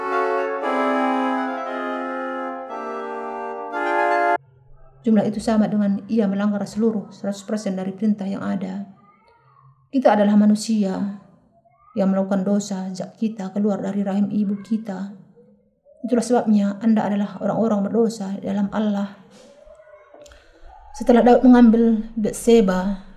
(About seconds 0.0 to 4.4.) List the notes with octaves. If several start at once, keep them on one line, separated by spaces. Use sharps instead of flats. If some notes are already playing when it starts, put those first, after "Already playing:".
Already playing: C#4 F#4 A4
F5
C#5
C4 E4 G#4 D5
F#5
F5
E5
C4 F4 G#4 D#5
A#3 D4 G4 E5
D4 F4 G#4 F5
G5
G#5
A5